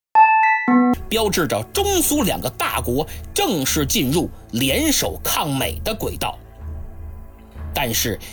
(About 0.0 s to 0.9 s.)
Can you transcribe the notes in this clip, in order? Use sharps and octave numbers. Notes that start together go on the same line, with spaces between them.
A5
B6
B3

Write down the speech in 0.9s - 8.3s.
标志着中苏两个大国正式进入联手抗美的轨道。但是，